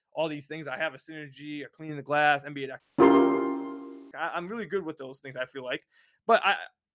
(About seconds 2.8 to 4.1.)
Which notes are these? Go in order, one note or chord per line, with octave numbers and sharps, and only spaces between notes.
C#4 E4 F4 G4 A#4 C6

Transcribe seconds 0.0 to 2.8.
all these things. I have a synergy, a cleaning the glass, NBA.